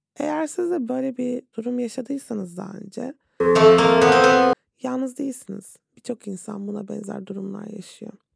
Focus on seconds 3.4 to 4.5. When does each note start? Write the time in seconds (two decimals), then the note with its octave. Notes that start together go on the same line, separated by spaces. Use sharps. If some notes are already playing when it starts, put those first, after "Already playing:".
Already playing: F2
3.55 F3 A3
3.78 A#3
4.01 F3 B3
4.12 C4
4.24 B3